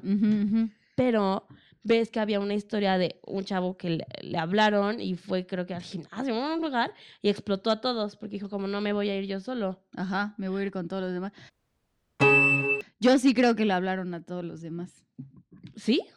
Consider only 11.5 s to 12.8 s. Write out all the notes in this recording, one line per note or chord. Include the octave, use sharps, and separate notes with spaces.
C#3 E7